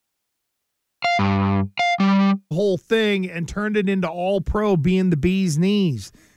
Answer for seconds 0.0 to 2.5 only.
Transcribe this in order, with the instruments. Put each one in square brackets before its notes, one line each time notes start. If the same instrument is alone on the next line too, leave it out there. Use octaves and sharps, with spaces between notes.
[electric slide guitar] F5
G2
F5
G3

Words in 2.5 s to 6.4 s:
whole thing and turn it into all pro being the bee's knees.